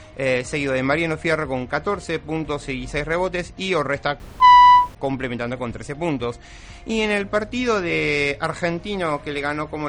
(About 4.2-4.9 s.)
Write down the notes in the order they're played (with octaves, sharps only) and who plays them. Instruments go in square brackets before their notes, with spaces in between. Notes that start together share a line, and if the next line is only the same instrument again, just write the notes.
[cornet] B5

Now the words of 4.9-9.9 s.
complementando con 13 puntos. Y en el partido de Argentino que le ganó como